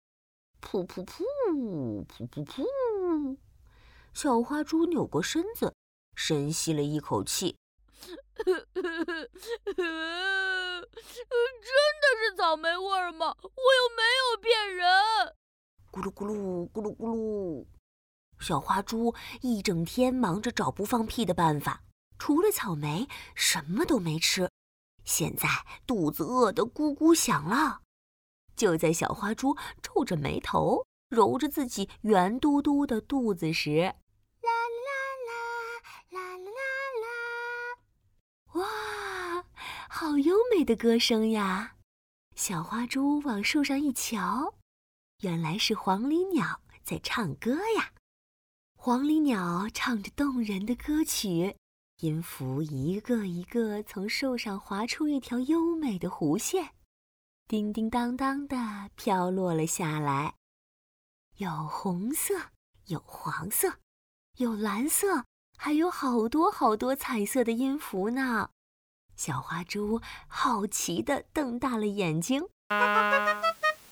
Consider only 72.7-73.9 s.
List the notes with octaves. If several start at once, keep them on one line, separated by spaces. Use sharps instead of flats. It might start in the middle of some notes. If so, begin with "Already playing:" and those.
Already playing: G#3
B4
A4
C#5
D#5
E5
D#5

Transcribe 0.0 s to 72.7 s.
噗噗噗，噗噗噗，小花猪扭过身子，深吸了一口气。真的是草莓味吗？我又没有骗人。咕噜咕噜咕噜咕噜，小花猪一整天忙着找不放屁的办法，除了草莓什么都没吃。现在肚子饿得咕咕响了。就在小花猪皱着眉头揉着自己圆嘟嘟的肚子时，好优美的歌声呀！小花猪往树上一瞧，原来是黄鹂鸟在唱歌呀。黄鹂鸟唱着动人的歌曲，音符一个一个从树上划出一条优美的弧线，叮叮当当的飘落了下来。有红色，有黄色，有蓝色，还有好多好多彩色的音符呢。小花猪好奇地瞪大了眼睛，